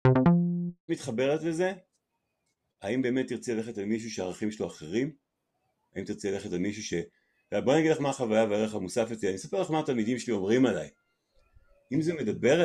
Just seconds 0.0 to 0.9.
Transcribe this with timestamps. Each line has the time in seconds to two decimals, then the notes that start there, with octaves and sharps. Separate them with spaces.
0.05 C3
0.15 C3
0.26 F3